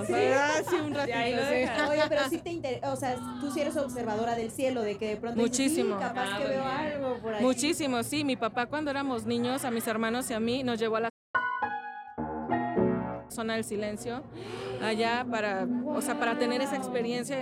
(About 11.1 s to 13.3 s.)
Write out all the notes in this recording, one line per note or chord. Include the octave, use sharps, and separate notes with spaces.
B5 C6 F#6
G5 G#5 G#6
D#2
B2 E4 F5 G#5 A#6
D2 B2 F#3 A3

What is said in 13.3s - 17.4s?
zona del silencio, allá para, o sea, para tener esa experiencia.